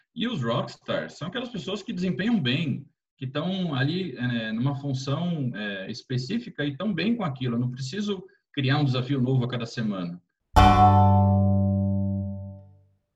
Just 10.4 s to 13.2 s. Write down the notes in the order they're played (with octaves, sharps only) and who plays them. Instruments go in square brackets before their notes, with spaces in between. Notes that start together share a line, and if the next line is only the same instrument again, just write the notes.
[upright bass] G2 [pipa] D3 F#4 A4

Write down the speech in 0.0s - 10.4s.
E os rockstars são aquelas pessoas que desempenham bem, que estão ali é, numa função é, específica e estão bem com aquilo. Eu não preciso criar um desafio novo a cada semana.